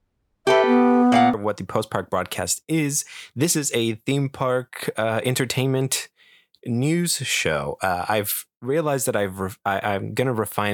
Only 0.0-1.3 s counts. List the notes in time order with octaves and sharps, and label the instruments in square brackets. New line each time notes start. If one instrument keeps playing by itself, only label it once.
[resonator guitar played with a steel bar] G4 A4 B4 [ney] E5
[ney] B3
[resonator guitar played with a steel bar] A#2 F5 F#5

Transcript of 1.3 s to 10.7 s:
of what the Post Park Broadcast is, this is a theme park uh, entertainment news show. Uh, I've realized that I've re- I, I'm going to refine